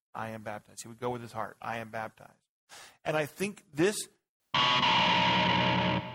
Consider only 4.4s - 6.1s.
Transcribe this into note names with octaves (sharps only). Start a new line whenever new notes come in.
C#2 B2
B1 F2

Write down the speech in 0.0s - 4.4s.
I am baptized. He would go with his heart, I am baptized. And I think this,